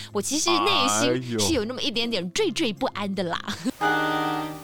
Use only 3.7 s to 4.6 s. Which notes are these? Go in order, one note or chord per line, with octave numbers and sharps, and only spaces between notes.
D#3 D4 G4 G#4 D#5 F#5 G#5